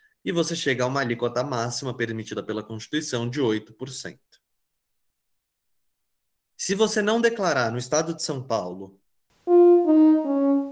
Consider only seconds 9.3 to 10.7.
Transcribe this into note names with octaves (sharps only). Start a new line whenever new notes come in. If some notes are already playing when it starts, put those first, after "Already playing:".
F4
D#4
C#4